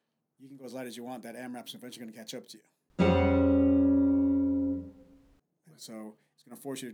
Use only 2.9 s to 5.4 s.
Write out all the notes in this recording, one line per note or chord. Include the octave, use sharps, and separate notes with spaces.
F2 G3 C#4 G#4 C5 F#5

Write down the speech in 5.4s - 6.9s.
And so it's going to force you.